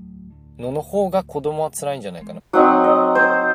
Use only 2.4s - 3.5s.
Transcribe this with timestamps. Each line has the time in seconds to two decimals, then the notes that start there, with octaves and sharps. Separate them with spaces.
2.53 F#3 C4 D#4 F#5
2.84 D#5
3.15 C5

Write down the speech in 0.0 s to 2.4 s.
のの方が子供は辛いんじゃないかな。